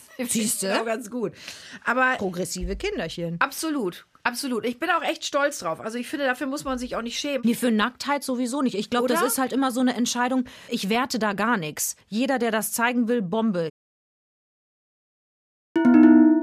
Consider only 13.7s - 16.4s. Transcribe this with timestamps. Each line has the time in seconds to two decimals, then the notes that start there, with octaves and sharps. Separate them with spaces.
15.76 E4
15.85 B3
15.94 D#4
16.03 E4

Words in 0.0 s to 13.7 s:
ganz- auch ganz gut. Aber Progressive Kinderchen. absolut, absolut. Ich bin auch echt stolz drauf. Also ich finde, dafür muss man sich auch nicht schämen. Nee, für Nacktheit sowieso nicht. Ich glaube, das ist halt immer so eine Entscheidung. Ich werte da gar nichts. Jeder, der das zeigen will, Bombe.